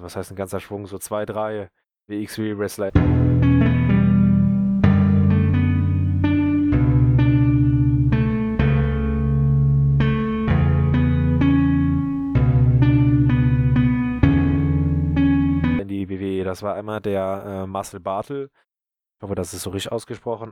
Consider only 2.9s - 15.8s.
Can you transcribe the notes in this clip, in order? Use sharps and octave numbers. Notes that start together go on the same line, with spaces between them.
E2 B2 D4
C#4
A3
B3
G3
F#2 D3 G3
A3
B3
D4
C#2 B2
D4
A3
C#2 C#3 A3
A3
E2 C#3
B3
C#4
C#2 B2
D4
B3
B3
E2 D3 C#4
C#4
B3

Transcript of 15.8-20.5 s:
in die WWE. Das war einmal der äh, Marcel Bartel. Ich hoffe, das ist so richtig ausgesprochen.